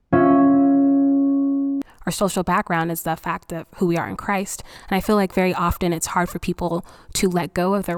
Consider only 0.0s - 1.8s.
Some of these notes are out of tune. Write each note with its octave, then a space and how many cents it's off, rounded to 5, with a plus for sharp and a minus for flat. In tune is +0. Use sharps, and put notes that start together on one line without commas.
C#4 +0 F4 +0 E5 +0